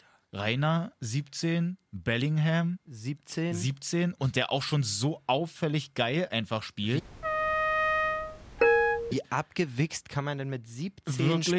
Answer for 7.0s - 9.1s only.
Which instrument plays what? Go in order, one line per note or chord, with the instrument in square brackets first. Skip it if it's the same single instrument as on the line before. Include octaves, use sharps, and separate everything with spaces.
[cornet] D#5
[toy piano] A#4 [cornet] G#5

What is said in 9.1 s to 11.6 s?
Wie abgewichst kann man denn mit 17 Wirklich?